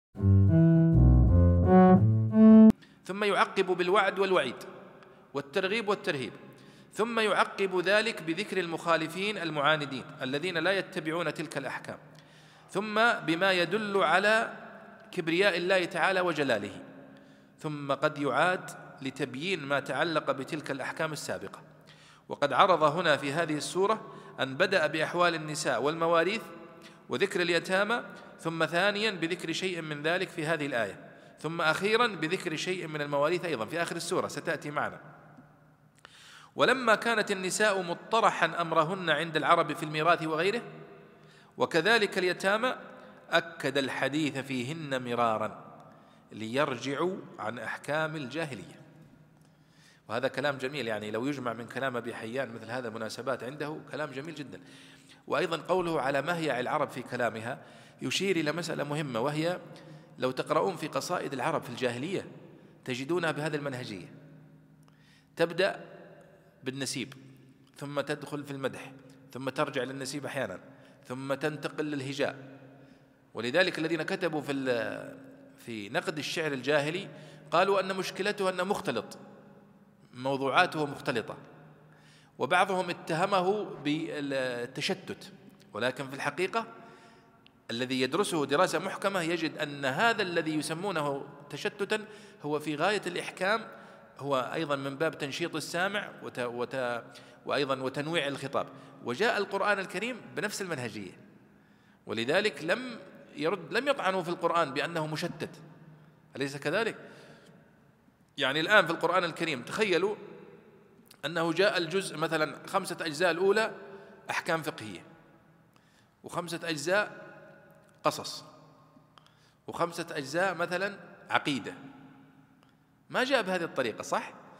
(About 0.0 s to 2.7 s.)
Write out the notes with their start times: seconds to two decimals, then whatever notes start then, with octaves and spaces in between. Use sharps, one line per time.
0.17 G2
0.52 E3
0.94 B1
1.28 F2
1.67 F#3
1.98 A2
2.34 A3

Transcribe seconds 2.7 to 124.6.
ثم يعقب بالوعد والوعيد والترغيب والترهيب ثم يعقب ذلك بذكر المخالفين المعاندين الذين لا يتبعون تلك الأحكام ثم بما يدل على كبرياء الله تعالى وجلاله ثم قد يعاد لتبيين ما تعلق بتلك الأحكام السابقة. وقد عرض هنا في هذه السورة أن بدأ بأحوال النساء والمواريث وذكر اليتامى ثم ثانيا بذكر شيء من ذلك في هذه الآية ثم أخيرا بذكر شيء من المواريث أيضا في آخر السورة ستأتي معنا. ولما كانت النساء مطرحا أمرهن عند العرب في الميراث وغيره وكذلك اليتامى أكد الحديث فيهن مرارا ليرجعوا عن أحكام الجاهلية. وهذا كلام جميل. يعني لو يجمع من كلام أبي حيان مثل هذا المناسبات عنده كلام جميل جدا. وأيضا قوله على مهيع العرب في كلامها يشير إلى مسألة مهمة وهي لو تقرؤون في قصائد العرب في الجاهلية تجدونها بهذه المنهجية. تبدأ بالنسيب ثم تدخل في المدح ثم ترجع للنسيب أحيانا ثم تنتقل للهجاء. ولذلك الذين كتبوا في في نقد الشعر الجاهلي قالوا أن مشكلته أنه مختلط. موضوعاته مختلطة. وبعضهم اتهمه بالتشتت. ولكن في الحقيقة الذي يدرسه دراسة محكمة يجد أن هذا الذي يسمونه تشتتا هو في غاية الإحكام هو أيضا من باب تنشيط السامع وت وت وأيضا وتنويع الخطاب. وجاء القرآن الكريم بنفس المنهجية. ولذلك لم يرد لم يطعنوا في القرآن بأنه مشتت. أليس كذلك؟ يعني الآن في القرآن الكريم تخيلوا أنه جاء الجزء مثلا خمسة أجزاء الأولى أحكام فقهية وخمسة أجزاء قصص وخمسة أجزاء مثلا عقيدة. ما جاء بهذه الطريقة صح؟